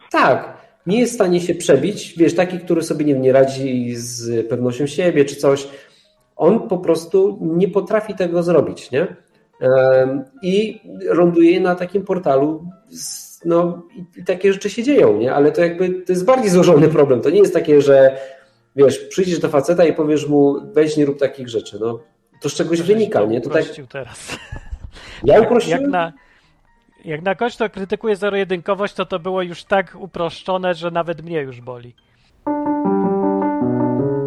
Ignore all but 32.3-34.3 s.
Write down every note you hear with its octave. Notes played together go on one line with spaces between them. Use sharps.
D4
D4
G3
G3
D4
D4
B2
D4
C#3